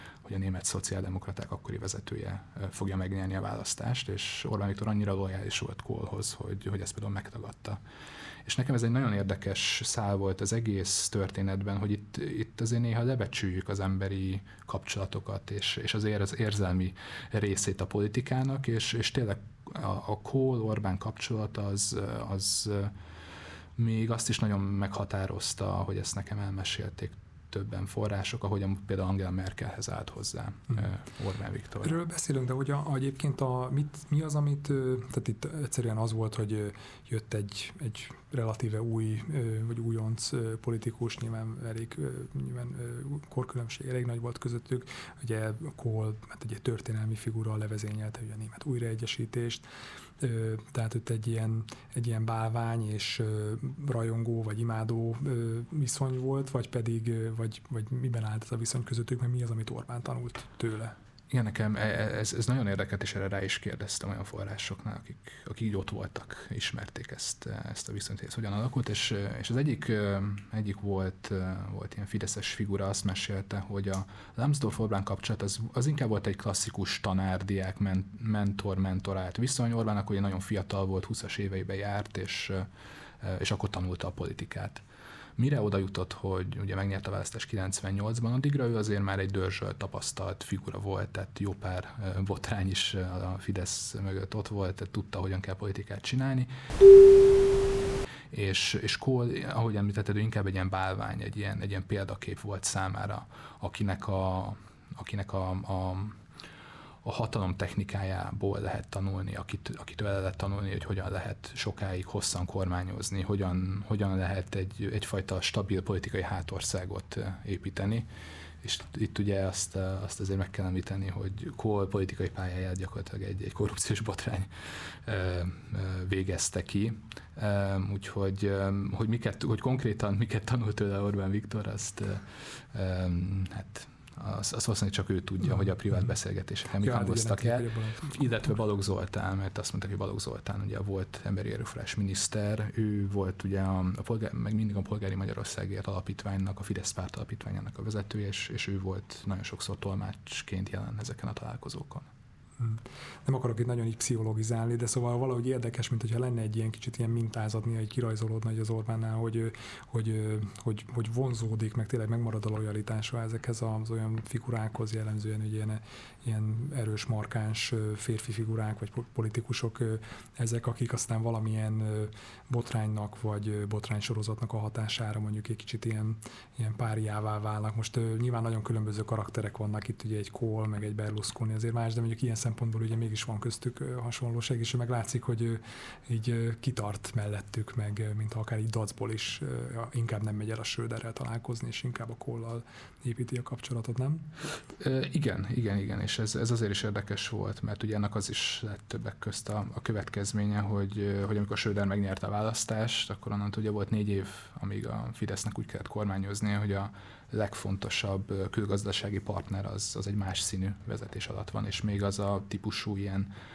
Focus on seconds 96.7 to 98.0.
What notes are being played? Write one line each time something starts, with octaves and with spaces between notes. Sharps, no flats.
G4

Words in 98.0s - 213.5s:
és, és Kohl, ahogy említetted, ő inkább egy ilyen bálvány, egy ilyen, egy ilyen példakép volt számára, akinek a, akinek a, a a hatalom technikájából lehet tanulni, akit, akitől el lehet tanulni, hogy hogyan lehet sokáig hosszan kormányozni, hogyan, hogyan lehet egy, egyfajta stabil politikai hátországot építeni. És itt ugye azt, azt azért meg kell említeni, hogy Kohl politikai pályáját gyakorlatilag egy, egy korrupciós botrány végezte ki. Úgyhogy hogy, miket, hogy konkrétan miket tanult tőle Orbán Viktor, azt hát azt, azt valószínűleg csak ő tudja, mm. hogy a privát beszélgetéseken mit hangoztak el, illetve Balogh Zoltán, mert azt mondták, hogy Balogh Zoltán ugye volt emberi erőforrás miniszter, ő volt ugye a, a polgár, meg mindig a Polgári Magyarországért alapítványnak, a Fidesz párt alapítványának a vezetője, és, és ő volt nagyon sokszor tolmácsként jelen ezeken a találkozókon. Nem akarok itt nagyon így pszichologizálni, de szóval valahogy érdekes, mint hogyha lenne egy ilyen kicsit ilyen mintázat, néha egy kirajzolódna az Orbánnál, hogy, hogy, hogy, hogy vonzódik, meg tényleg megmarad a lojalitása ezekhez az olyan figurákhoz jellemzően, hogy ilyen, ilyen erős, markáns férfi figurák, vagy politikusok, ezek, akik aztán valamilyen botránynak, vagy botránysorozatnak a hatására mondjuk egy kicsit ilyen, ilyen páriává válnak. Most nyilván nagyon különböző karakterek vannak itt, ugye egy Kohl, meg egy Berlusconi azért más, de mondjuk ilyen szempontból ugye mégis van köztük hasonlóság, és meg látszik, hogy ő így kitart mellettük, meg mint akár így dacból is inkább nem megy el a Söderrel találkozni, és inkább a kollal építi a kapcsolatot, nem? E, igen, igen, igen, és ez, ez azért is érdekes volt, mert ugye ennek az is lett többek közt a, a következménye, hogy, hogy amikor Söder megnyerte a választást, akkor onnan ugye volt négy év, amíg a Fidesznek úgy kellett kormányoznia, hogy a legfontosabb külgazdasági partner az, az egy más színű vezetés alatt van, és még az a típusú ilyen